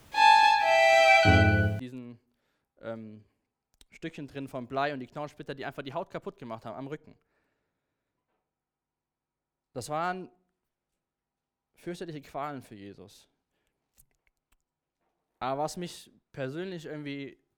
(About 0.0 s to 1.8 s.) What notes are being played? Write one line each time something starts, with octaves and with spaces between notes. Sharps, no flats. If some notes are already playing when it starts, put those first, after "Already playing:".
G#5 A5
E5 G5
F2 G#2 F#6